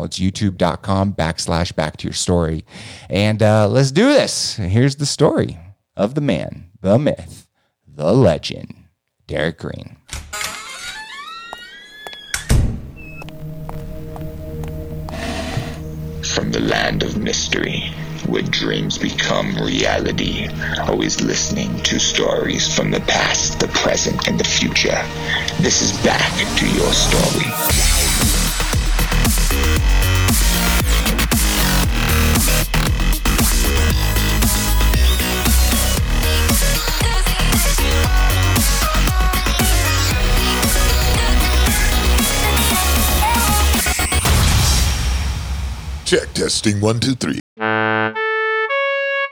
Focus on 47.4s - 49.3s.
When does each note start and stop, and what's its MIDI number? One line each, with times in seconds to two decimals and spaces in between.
47.59 48.06 45
48.15 48.65 69
48.69 49.24 73